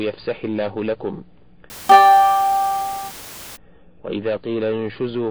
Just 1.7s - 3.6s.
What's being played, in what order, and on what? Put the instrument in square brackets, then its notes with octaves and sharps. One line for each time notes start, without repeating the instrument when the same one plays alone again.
[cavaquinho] G4 D5 G5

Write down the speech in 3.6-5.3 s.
وإذا قيل انشزوا